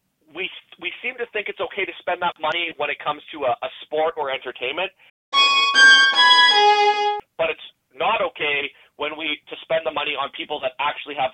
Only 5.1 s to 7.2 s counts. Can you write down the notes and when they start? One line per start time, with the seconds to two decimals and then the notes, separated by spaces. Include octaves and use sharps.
5.34 C#6 D#7
5.75 C#6 G6
6.15 B5 G#6
6.53 G#4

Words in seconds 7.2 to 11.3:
but it's not okay when we to spend the money on people that actually have